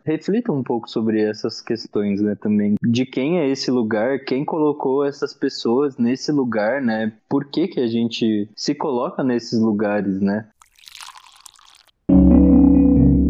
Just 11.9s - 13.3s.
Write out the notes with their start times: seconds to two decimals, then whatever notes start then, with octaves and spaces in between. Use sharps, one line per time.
12.09 C#2 C#3 F#3 C#4 D#4
12.30 B3 C#4
12.53 B3
12.75 B3
12.96 C#2 C#3 F#3 A#3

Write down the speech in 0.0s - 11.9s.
Reflita um pouco sobre essas questões, né, também. De quem é esse lugar, quem colocou essas pessoas nesse lugar, né? Por que que a gente se coloca nesses lugares, né?